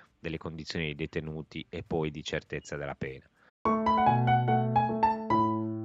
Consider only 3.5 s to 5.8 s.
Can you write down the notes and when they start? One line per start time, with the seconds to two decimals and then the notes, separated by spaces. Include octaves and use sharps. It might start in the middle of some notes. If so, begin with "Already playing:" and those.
3.65 A3 C#6
3.86 B5
3.98 F#5
4.06 B2 G#5
4.27 F#5
4.48 A3 F#5
4.76 G#5
4.89 A3
5.03 A5
5.30 A2 B5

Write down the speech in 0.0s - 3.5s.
delle condizioni dei detenuti e poi di certezza della pena